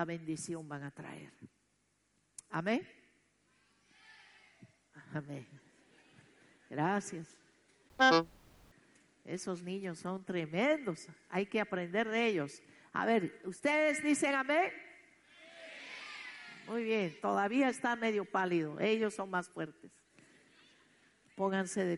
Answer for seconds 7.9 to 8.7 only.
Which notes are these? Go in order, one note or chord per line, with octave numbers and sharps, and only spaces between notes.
C4
E3